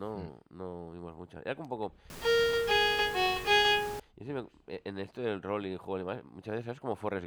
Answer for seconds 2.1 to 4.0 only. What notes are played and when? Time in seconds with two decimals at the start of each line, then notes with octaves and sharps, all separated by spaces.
2.23 A#4
2.69 G#4
3.15 F#4
3.47 G#4